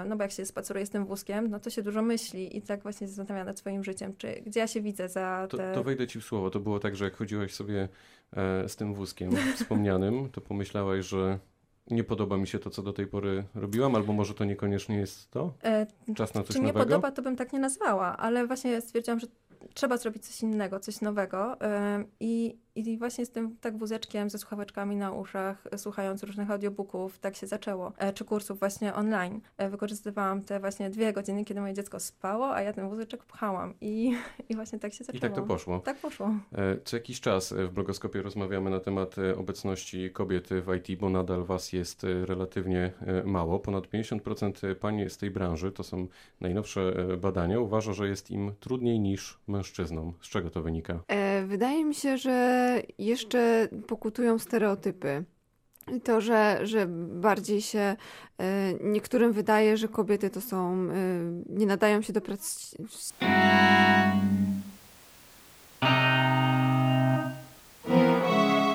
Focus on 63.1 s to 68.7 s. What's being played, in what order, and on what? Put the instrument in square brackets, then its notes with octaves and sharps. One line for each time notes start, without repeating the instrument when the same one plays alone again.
[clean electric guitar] G2 G#3 C4 [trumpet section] E4 F#4 A#5
[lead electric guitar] C3 D#4
[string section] E3 F3 B3 C4 A#4
C#3 G#3 E5 F#5 C#6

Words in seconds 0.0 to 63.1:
no bo jak się spaceruje z tym wózkiem, no to się dużo myśli i tak właśnie zastanawia nad swoim życiem, czy gdzie ja się widzę za te... To, to wejdę ci w słowo, to było tak, że jak chodziłaś sobie e, z tym wózkiem wspomnianym, to pomyślałaś, że nie podoba mi się to, co do tej pory robiłam, albo może to niekoniecznie jest to? E, Czas na coś czy nie nowego? podoba, to bym tak nie nazwała, ale właśnie stwierdziłam, że trzeba zrobić coś innego, coś nowego. I, i właśnie z tym tak wózeczkiem, ze słuchaweczkami na uszach, słuchając różnych audiobooków, tak się zaczęło. E, czy kursów właśnie online. E, wykorzystywałam te właśnie dwie godziny, kiedy moje dziecko spało, a ja ten wózeczek pchałam. I, i właśnie tak się zaczęło. I tak to poszło. Tak poszło. E, co jakiś czas w blogoskopie rozmawiamy na temat obecności kobiet w IT, bo nadal was jest relatywnie mało. Ponad 50% pań z tej branży, to są najnowsze badania, uważa, że jest im trudniej niż mężczyznom. Z czego to wynika? Wydaje mi się, że jeszcze pokutują stereotypy. To, że, że bardziej się e, niektórym wydaje, że kobiety to są, e, nie nadają się do pracy